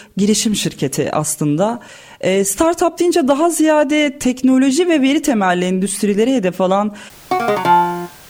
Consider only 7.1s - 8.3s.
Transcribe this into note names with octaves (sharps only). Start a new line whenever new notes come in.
F#4
A#3
G#3
F#3
F3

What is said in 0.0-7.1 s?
girişim şirketi aslında. E, startup deyince daha ziyade teknoloji ve veri temelli endüstrileri hedef alan